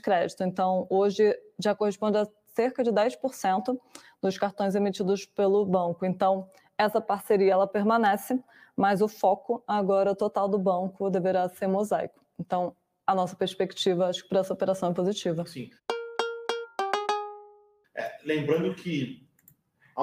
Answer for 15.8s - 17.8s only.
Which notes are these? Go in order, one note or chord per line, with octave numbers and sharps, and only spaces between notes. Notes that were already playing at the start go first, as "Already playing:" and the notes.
A#4
A#4
A#4
G4
G#4
G#4